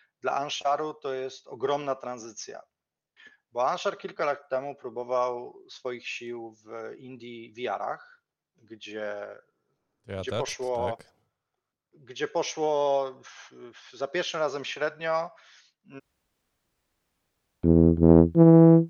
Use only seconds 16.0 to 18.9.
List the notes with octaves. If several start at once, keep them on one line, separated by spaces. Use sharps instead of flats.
E2
E2
E3